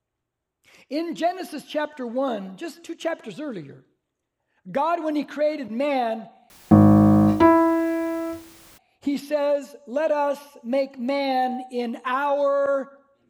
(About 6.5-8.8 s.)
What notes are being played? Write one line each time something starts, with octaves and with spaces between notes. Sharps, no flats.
G#1
E4